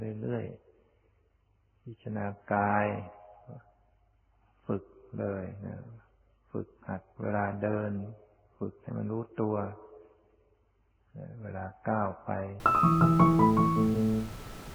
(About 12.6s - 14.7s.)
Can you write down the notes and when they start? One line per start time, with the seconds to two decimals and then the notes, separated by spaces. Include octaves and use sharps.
12.66 E6
12.75 D#6
12.83 E3 C#6
13.01 E3 E6
13.19 E3 C#6
13.38 A2 B5
13.57 E3 C#6
13.76 A2
13.94 A2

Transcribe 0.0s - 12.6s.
เรื่อยๆ พิจารณากายฝึกเลยนะฝึกหัดเวลาเดินฝึกให้มันรู้ตัวเวลาก้าวไป